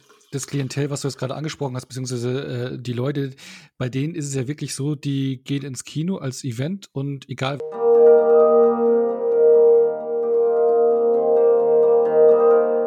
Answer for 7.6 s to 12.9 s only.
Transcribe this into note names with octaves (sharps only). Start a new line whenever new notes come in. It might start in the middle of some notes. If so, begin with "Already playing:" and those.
Already playing: D#3 G4
G3 A#3
D#3 G4
A#4
G3 A#3
D#5
A#2 G4
G3 A#3
C3
G3 A#3
D#3 A#4
G3 A#3
D#3
A#3
A#2 G4
F4
A#3 D#4
F4
A#2 D#4
G3 C4
A#3
D#3 C4
A#3 C5
D#3 C5
G3 A#3
D#3
G3 A#3 D#5
C5
D#3 A#4